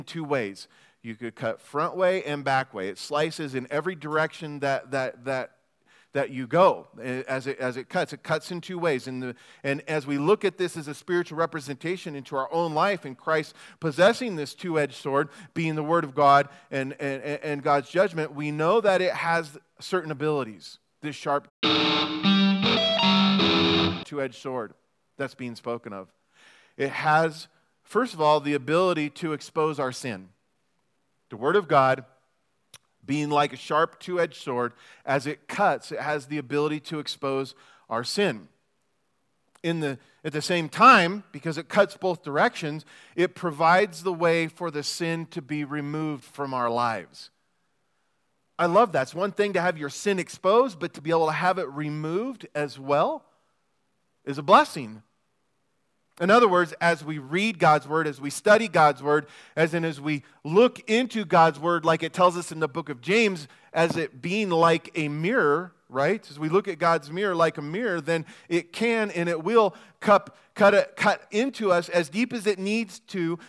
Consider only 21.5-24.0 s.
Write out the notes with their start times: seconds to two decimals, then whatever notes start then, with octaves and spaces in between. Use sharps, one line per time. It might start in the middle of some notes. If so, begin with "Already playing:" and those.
21.64 D4 D#4 A4
22.25 G3
22.63 G3 A#3 G#4 A#4 B4 C#5
22.77 E5
22.99 G3 A#5
23.39 F#2 C3 F3 C4 E4 G#4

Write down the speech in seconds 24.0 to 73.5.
two edged sword that's being spoken of. It has, first of all, the ability to expose our sin. The Word of God being like a sharp two edged sword, as it cuts, it has the ability to expose our sin in the, at the same time, because it cuts both directions, it provides the way for the sin to be removed from our lives. I love that. It's one thing to have your sin exposed, but to be able to have it removed as well is a blessing. In other words, as we read God's word, as we study God's word, as in as we look into God's word, like it tells us in the book of James, as it being like a mirror, right? As we look at God's mirror like a mirror, then it can and it will cut, cut, it, cut into us as deep as it needs to